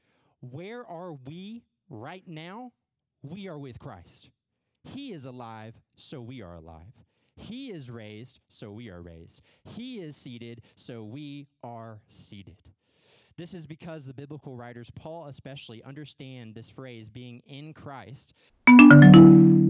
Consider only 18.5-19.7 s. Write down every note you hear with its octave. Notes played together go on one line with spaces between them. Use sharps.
B3
D4
D3
F#3
E4